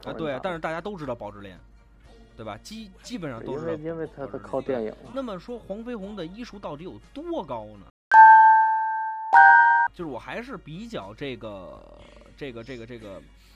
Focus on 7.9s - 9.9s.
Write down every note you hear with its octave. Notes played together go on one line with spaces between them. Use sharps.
A5 G6
G5 A#5 F#6 G6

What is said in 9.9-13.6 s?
就是我还是比较这个这个这个这个